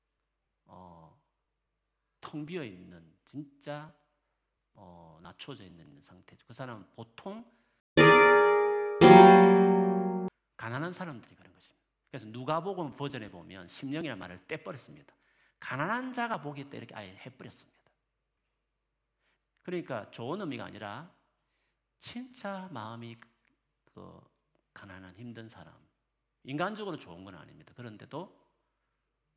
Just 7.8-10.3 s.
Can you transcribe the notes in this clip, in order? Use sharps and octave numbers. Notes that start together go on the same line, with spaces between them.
G#4 A#4 D5
F#3 G3 A#3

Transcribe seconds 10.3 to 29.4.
가난한 사람들이 그런 것입니다. 그래서 누가복음 버전에 보면 심령이라는 말을 떼버렸습니다. 가난한 자가 보겠다 이렇게 아예 해버렸습니다. 그러니까 좋은 의미가 아니라 진짜 마음이 그 가난한 힘든 사람 인간적으로 좋은 건 아닙니다. 그런데도